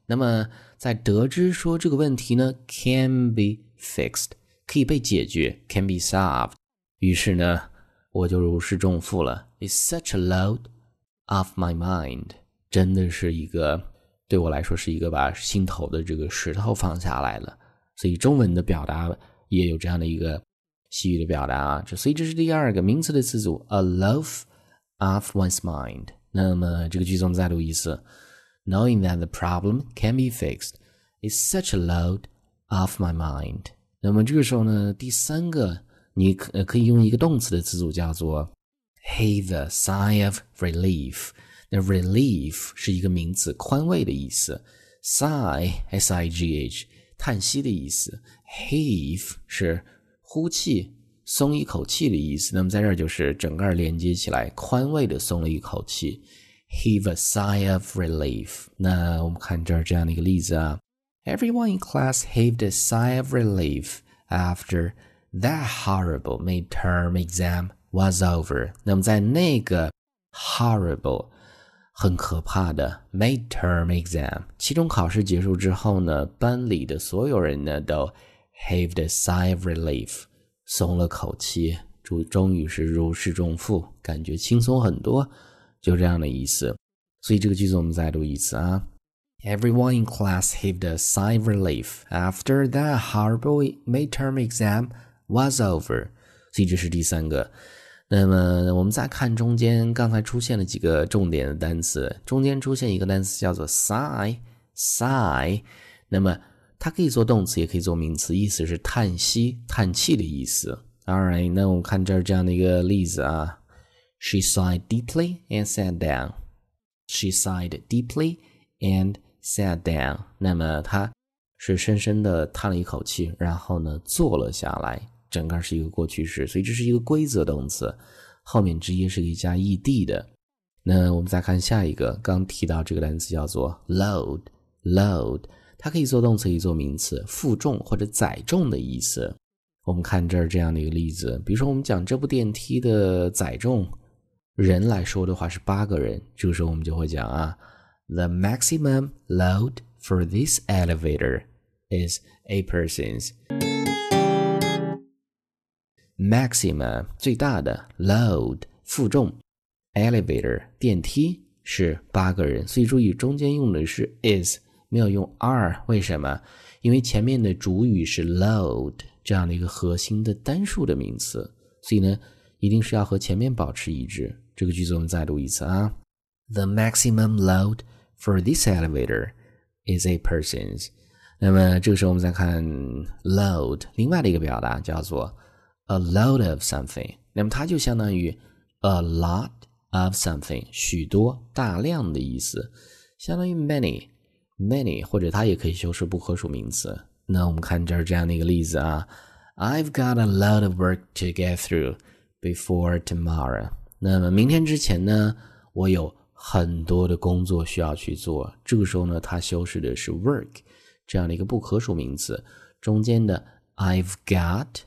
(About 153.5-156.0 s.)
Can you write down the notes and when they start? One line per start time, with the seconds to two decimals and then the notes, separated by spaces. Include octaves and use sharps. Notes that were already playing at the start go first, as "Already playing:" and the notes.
Already playing: C#3 A#3 C#4
153.61 A4
153.86 G#4
154.11 C#3 E3 G3 G4
154.61 G#4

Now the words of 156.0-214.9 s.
Maxima 最大的 load 负重 elevator 电梯是八个人，所以注意中间用的是 is 没有用 are，为什么？因为前面的主语是 load 这样的一个核心的单数的名词，所以呢 一定是要和前面保持一致。这个句子我们再读一次啊，The maximum load for this elevator is eight persons。那么这个时候我们再看 load 另外的一个表达叫做。A load of something，那么它就相当于 a lot of something，许多、大量的意思，相当于 many，many，或者它也可以修饰不可数名词。那我们看这儿这样的一个例子啊，I've got a lot of work to get through before tomorrow。那么明天之前呢，我有很多的工作需要去做。这个时候呢，它修饰的是 work 这样的一个不可数名词，中间的 I've got